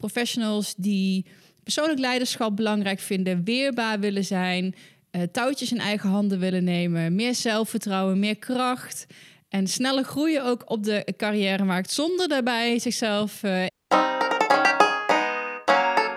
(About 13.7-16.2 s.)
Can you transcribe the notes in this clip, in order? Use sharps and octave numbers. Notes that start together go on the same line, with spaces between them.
G3 C4 D#4
A#4
A#4
A4
D#3 G#3 C#4 G#4
G4
G#4
G#3 B3 D#4
F#3 A#3 C#4
A4